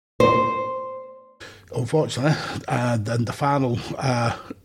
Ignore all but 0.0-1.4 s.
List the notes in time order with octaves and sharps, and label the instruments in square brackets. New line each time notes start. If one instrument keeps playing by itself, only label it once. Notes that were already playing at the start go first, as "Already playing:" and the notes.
[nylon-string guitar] C5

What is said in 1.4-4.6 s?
unfortunately, uh, then the final uh,